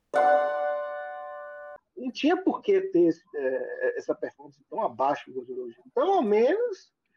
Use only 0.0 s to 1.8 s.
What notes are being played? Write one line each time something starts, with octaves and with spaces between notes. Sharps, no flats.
D5 F#5 C6